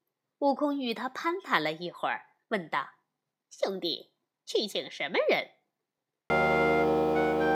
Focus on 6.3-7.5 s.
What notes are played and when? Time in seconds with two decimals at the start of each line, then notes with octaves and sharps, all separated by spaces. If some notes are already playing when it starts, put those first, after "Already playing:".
Already playing: D#2 D#3 F#3 F5
7.15 F#5
7.40 G5